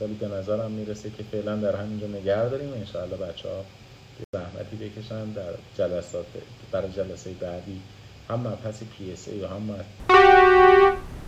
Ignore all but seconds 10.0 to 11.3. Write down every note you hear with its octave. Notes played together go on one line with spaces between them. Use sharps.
F#4 G4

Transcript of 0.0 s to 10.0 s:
ولی به نظرم می‌رسه که فعلا در همینجا نگه داریم. انشاءالله بچه ها زحمتی بکشن در جلسات برای جلسه بعدی هم مبحث PSA و هم